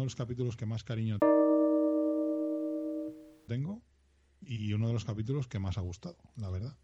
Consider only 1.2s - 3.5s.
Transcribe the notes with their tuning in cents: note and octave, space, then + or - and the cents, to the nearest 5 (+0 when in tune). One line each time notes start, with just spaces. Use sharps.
D#4 +10 A#4 +0 D5 +0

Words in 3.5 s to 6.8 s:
tengo y uno de los capítulos que más ha gustado, la verdad.